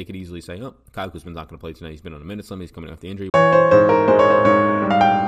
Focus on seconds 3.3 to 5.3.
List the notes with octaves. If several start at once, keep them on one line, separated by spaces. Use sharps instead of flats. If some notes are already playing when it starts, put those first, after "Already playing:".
E3 C#5
C5
G#2 C5
A#4
G#3 C5
C#5
C5
G#2 C#5
G3
F5
G5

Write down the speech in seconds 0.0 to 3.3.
could easily say, oh, Kyle Kuzma's not going to play tonight. He's been on a minutes limit. He's coming off the injury.